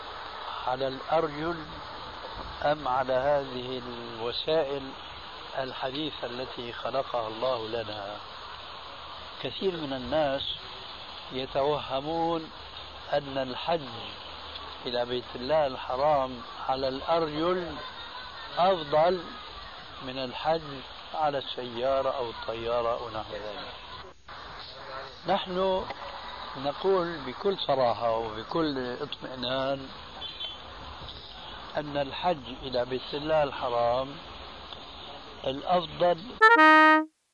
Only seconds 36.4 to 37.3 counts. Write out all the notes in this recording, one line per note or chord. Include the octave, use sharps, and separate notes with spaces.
A4
A#4
D#4